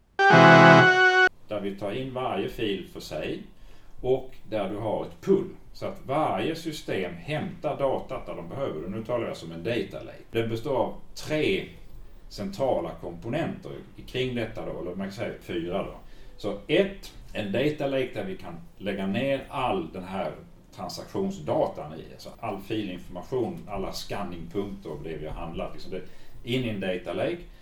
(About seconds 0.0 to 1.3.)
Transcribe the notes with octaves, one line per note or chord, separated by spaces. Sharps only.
G4
C3 E3 G#3 F#4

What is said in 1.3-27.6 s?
där vi tar in varje fil för sig och där du har ett pull. Så att varje system hämtar datat där de behöver det. Nu talar jag som en data lake. Den består av tre centrala komponenter kring detta då, eller man kan säga fyra då. Så ett, en data lake där vi kan lägga ner all den här transaktionsdatan i. Alltså all filinformation, alla scanningpunkter och det vi har handlat. Liksom det, in i en data lake.